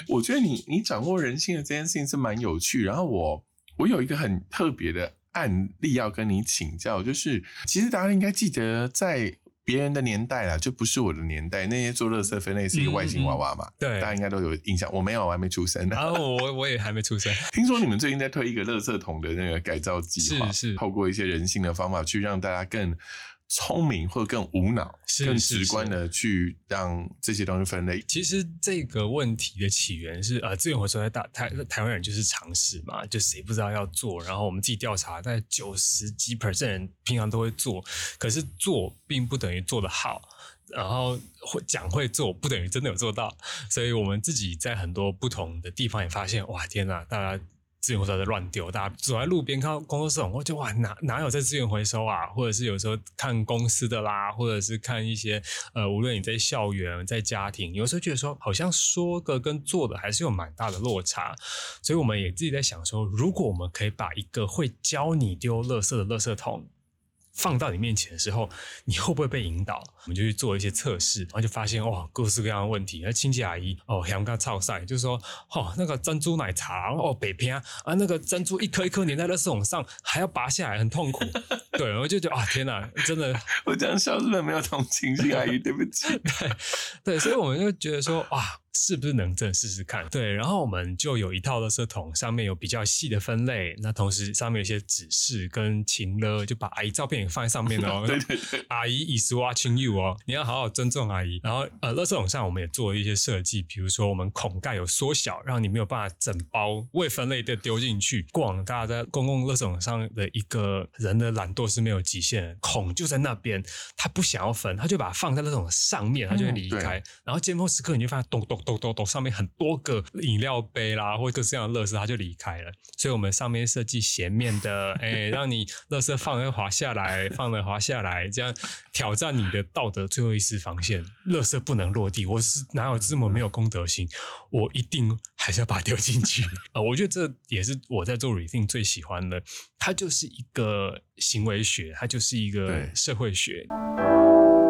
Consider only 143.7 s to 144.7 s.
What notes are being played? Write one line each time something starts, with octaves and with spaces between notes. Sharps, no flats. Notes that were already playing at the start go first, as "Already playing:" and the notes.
Already playing: D3 A3 D4 E5 G5
G2 E3 G3 C#4 E5 G5